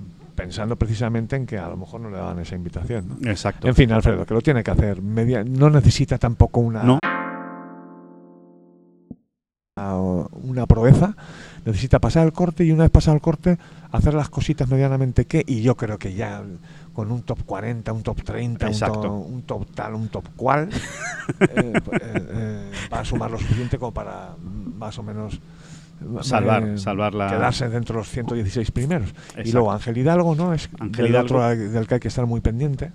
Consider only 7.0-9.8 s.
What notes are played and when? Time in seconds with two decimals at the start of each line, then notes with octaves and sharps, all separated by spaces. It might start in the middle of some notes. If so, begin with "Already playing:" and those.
7.03 F3 A3 C4 C#4 D#4 F4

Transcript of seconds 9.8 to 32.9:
una proeza, necesita pasar el corte y una vez pasado el corte, hacer las cositas medianamente que, y yo creo que ya con un top 40, un top 30, un top, tal, un top cual, eh, eh, eh, va a sumar lo suficiente como para más o menos salvar, salvar la... quedarse dentro de los 116 primeros. Y luego Ángel Hidalgo, ¿no? Es el otro del que hay que estar muy pendiente.